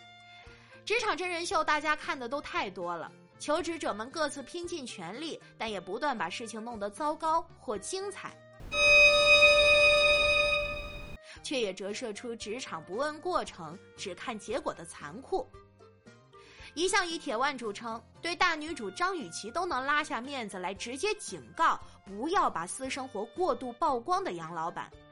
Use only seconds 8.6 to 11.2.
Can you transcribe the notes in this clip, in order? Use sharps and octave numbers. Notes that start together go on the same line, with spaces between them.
D5 D#6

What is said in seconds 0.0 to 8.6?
职场真人秀大家看的都太多了，求职者们各自拼尽全力，但也不断把事情弄得糟糕或精彩，